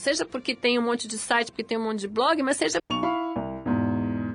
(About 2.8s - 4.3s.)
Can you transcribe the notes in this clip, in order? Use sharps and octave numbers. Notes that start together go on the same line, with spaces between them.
B1 C#6 F7
E4 F5 B5 C#6
C2
E2 G#2 B2